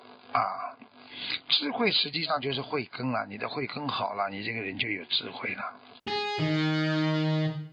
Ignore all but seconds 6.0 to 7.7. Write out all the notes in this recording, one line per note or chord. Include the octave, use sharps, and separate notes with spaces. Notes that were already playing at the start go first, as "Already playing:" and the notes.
G#4
D#3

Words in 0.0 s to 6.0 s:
啊。智慧实际上就是慧根了，你的慧根好了，你这个人就有智慧了